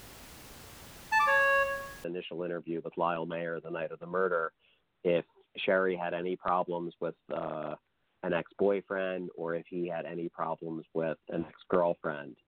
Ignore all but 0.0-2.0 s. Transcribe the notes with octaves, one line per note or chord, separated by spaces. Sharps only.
A5
D6
C#5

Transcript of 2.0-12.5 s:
initial interview with Lyle Mayer the night of the murder if Sherri had any problems with uh, an ex-boyfriend or if he had any problems with an ex-girlfriend